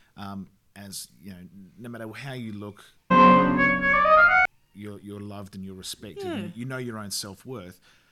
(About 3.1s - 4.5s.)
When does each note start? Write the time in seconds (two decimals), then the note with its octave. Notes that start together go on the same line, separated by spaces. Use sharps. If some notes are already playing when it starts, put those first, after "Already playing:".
Already playing: C#3 F#3 B3 D4 C5
3.58 C#5
3.81 C#5
3.93 D5
4.05 D#5
4.17 F5
4.29 F#5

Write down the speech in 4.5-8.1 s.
you're you're loved and you're respected. Yeah. And you know your own self worth.